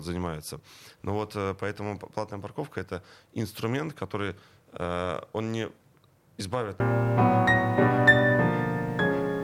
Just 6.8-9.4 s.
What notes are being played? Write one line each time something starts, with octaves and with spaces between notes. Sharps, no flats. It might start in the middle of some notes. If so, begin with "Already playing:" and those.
Already playing: A#2 G3 C4
A2 F#3 B3
A#6
B2 G3 B3 D4
A6
D3 F3 A#3
F3 G#3 C#4 G#6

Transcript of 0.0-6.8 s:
занимается. Но вот поэтому платная парковка— это инструмент, который он не избавит